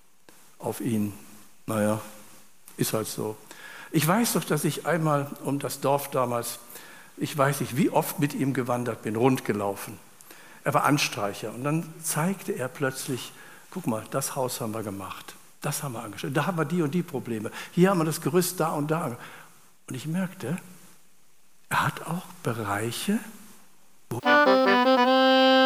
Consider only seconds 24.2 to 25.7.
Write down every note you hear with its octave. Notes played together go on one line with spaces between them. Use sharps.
B3 D4
G3 C4
G3 B3
C4
B3
C4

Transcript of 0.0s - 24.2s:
auf ihn. Naja, ist halt so. Ich weiß doch, dass ich einmal um das Dorf damals, ich weiß nicht, wie oft mit ihm gewandert bin, rundgelaufen. Er war Anstreicher und dann zeigte er plötzlich guck mal, das Haus haben wir gemacht, das haben wir angestellt, da haben wir die und die Probleme, hier haben wir das Gerüst da und da. Und ich merkte, er hat auch Bereiche, wo